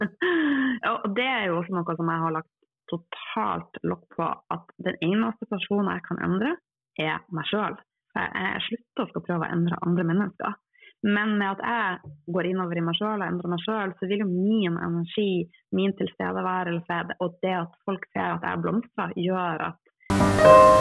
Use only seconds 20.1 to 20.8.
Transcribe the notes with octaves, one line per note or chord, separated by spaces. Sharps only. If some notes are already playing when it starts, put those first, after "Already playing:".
Already playing: G2
G2
D#5
D#3 C5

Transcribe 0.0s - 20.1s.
Og det er jo også noe som jeg har lagt totalt lokk på, at den eneste personen jeg kan endre, er meg sjøl. Jeg slutter å skal prøve å endre andre mennesker. Men med at jeg går innover i meg sjøl og endrer meg sjøl, så vil jo min energi, min tilstedeværelse og det at folk ser at jeg blomstrer, gjør at